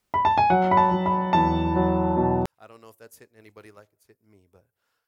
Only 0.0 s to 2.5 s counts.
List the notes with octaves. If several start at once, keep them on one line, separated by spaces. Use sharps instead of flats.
B5
A5
G#5
F#3 F#5
B5
A5
F#3
B5
E2 A5
F#3
B2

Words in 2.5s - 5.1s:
I don't know if that's hitting anybody like it's hitting me, but